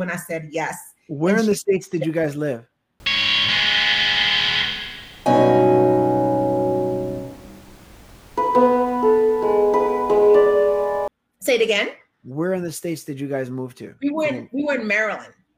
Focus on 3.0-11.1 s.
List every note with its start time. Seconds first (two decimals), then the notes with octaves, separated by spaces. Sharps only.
3.07 G#2 C#5
3.49 G#3 B3
5.26 G2 B2 F#3 C#4 D#4 G#5
8.37 B4
8.55 B3
9.02 A4
9.42 G#3
9.74 B4
10.10 G#3
10.34 D5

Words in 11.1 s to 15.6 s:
Say it again. Where in the States did you guys move to? We were in, we were in Maryland.